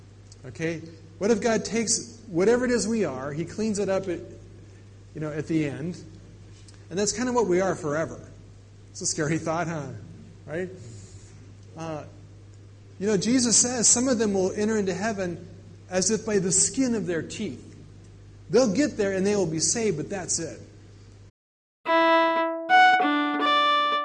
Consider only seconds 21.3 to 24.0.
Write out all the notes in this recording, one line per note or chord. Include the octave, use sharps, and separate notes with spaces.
E4
F#5
D4
D5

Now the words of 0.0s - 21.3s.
Okay? What if God takes whatever it is we are, He cleans it up at, you know, at the end, and that's kind of what we are forever. It's a scary thought, huh? Right? Uh, you know, Jesus says some of them will enter into heaven as if by the skin of their teeth. They'll get there and they will be saved, but that's it.